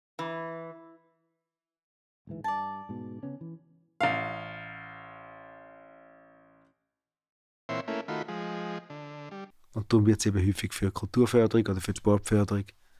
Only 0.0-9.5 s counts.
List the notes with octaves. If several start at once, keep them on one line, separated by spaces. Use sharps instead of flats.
E3
D1 G#2 E3
G2 D5 A5
G#2 B2
C#3 B3 C#4
E3
A1 F5
A#2 E3 C4 C#5 E5 C6
A3 A#3 C#4 E4
D#3 A3 F4 F#4 B5
F3 G#3
D3
G3